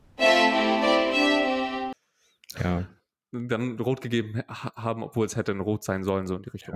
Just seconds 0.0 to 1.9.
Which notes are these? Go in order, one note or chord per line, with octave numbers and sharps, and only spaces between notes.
A3 C4 F4 A4 E5
A3 C4 E4 G4
C4 E4 G4 D5
D4 G4 E5
C4 G4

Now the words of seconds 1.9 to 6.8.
ja. dann rot gegeben haben, obwohl es hätte ein rot sein sollen, so in die Richtung.